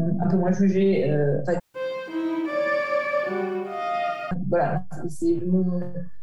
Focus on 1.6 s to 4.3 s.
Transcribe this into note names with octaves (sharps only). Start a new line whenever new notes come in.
C5
D#4 E4
C#5 D5
G3 F#4
D#5 F5